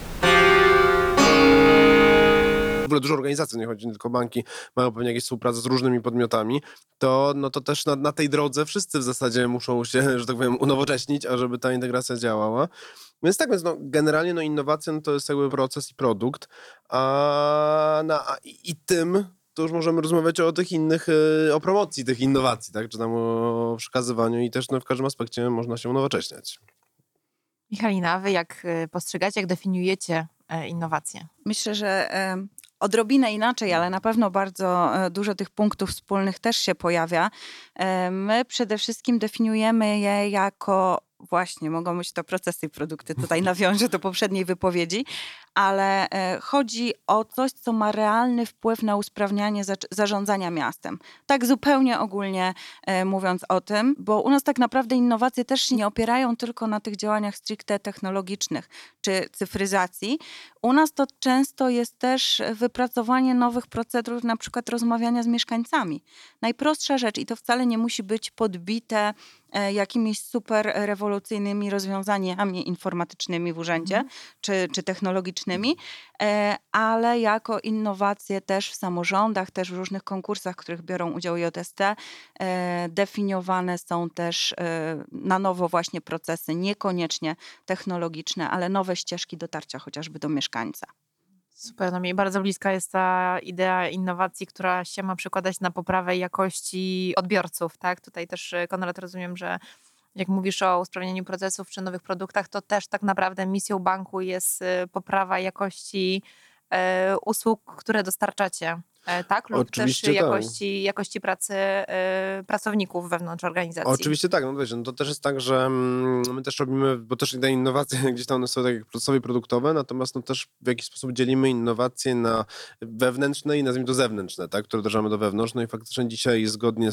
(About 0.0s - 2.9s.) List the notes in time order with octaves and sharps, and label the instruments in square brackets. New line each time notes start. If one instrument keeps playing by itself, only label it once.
[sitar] F3 [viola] F#4 G4
[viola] D#3 G#3 [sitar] C#4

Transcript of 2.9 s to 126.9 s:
w ogóle duże organizacje, nie chodzi tylko banki, mają pewnie jakieś współpracę z różnymi podmiotami, to, no to też na, na tej drodze wszyscy w zasadzie muszą się, że tak powiem, unowocześnić, ażeby ta integracja działała. Więc tak, więc no, generalnie no, innowacja no, to jest jakby proces i produkt, a, na, a i, i tym to już możemy rozmawiać o tych innych, y, o promocji tych innowacji, tak, czy tam o przekazywaniu i też no, w każdym aspekcie można się unowocześniać. Michalina, wy jak y, postrzegacie, jak definiujecie e, innowacje? Myślę, że e, odrobinę inaczej, ale na pewno bardzo e, dużo tych punktów wspólnych też się pojawia. My przede wszystkim definiujemy je jako właśnie, mogą być to procesy i produkty, tutaj nawiążę do poprzedniej wypowiedzi, ale e, chodzi o coś, co ma realny wpływ na usprawnianie za- zarządzania miastem. Tak zupełnie ogólnie e, mówiąc o tym, bo u nas tak naprawdę innowacje też się nie opierają tylko na tych działaniach stricte technologicznych czy cyfryzacji. U nas to często jest też wypracowanie nowych procedur, na przykład rozmawiania z mieszkańcami. Najprostsza rzecz i to wcale nie musi być podbite e, jakimiś super rewolucyjnymi rozwiązaniami informatycznymi w urzędzie czy, czy technologicznymi, e, ale jako innowacje też w samorządach, też w różnych konkursach, w których biorą udział JST, e, definiowane są też e, na nowo właśnie procesy, niekoniecznie technologiczne, ale nowe ścieżki dotarcia chociażby do mieszkańca. Super, no mi bardzo bliska jest ta idea innowacji, która się ma przekładać na poprawę jakości odbiorców, tak? Tutaj też, Konrad, rozumiem, że jak mówisz o usprawnieniu procesów czy nowych produktach, to też tak naprawdę misją banku jest y, poprawa jakości e, usług, które dostarczacie, tak? Lub Oczywiście też tak. jakości, jakości pracy e, pracowników wewnątrz organizacji. Oczywiście tak, no wiecie, no to też jest tak, że mm, my też robimy, bo też te innowacje gdzieś tam one są tak jak procesowe i produktowe, natomiast no też w jakiś sposób dzielimy innowacje na wewnętrzne i nazwijmy to zewnętrzne, tak, które wdrażamy do wewnątrz, no i faktycznie dzisiaj zgodnie